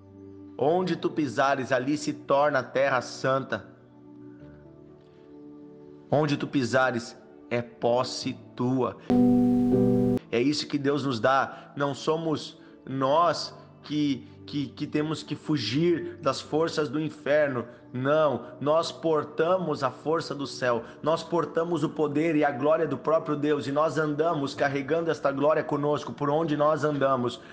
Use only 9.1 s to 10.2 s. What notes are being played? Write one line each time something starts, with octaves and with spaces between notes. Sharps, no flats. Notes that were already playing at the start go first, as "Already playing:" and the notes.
Already playing: B2 G3 B3 G4
B2 G3 B3 G4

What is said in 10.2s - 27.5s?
É isso que Deus nos dá. Não somos nós que, que, que temos que fugir das forças do inferno. Não, nós portamos a força do céu, nós portamos o poder e a glória do próprio Deus e nós andamos carregando esta glória conosco por onde nós andamos.